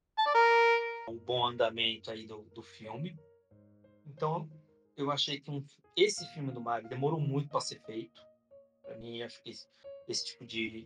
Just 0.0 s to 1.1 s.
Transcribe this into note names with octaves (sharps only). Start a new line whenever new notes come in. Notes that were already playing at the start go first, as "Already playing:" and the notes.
A5
D5
A#4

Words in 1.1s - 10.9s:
um bom andamento aí do, do filme. Então, eu achei que um, esse filme do Mario demorou muito para ser feito. Para mim, acho que esse, esse tipo de,